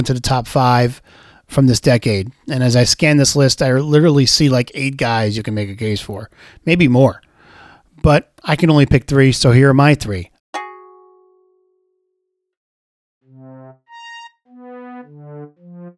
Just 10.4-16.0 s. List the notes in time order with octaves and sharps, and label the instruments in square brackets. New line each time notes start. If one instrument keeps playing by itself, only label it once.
[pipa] F#4 G#4
[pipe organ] C3
A#5
B3
D3
F3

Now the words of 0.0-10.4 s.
into the top five from this decade. And as I scan this list, I literally see like eight guys you can make a case for, maybe more. But I can only pick three, so here are my three.